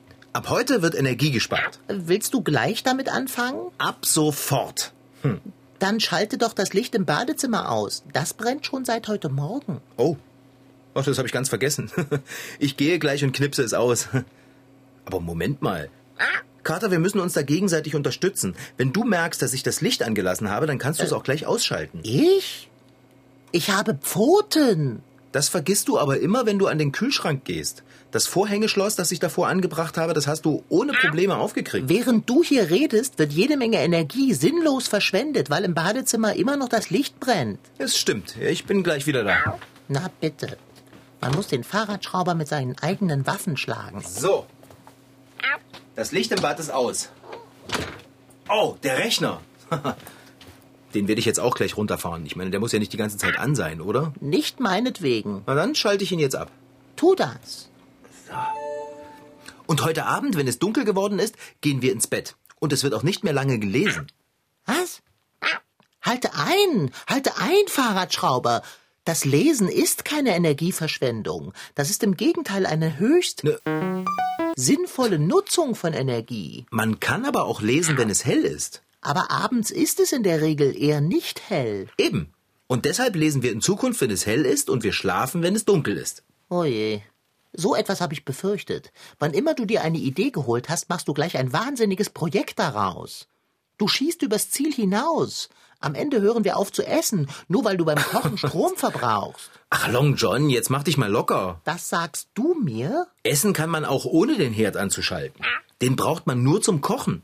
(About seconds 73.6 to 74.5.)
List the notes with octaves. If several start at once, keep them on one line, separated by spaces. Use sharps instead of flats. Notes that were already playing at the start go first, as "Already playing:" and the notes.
D#3
F#3
D6
F#5
E4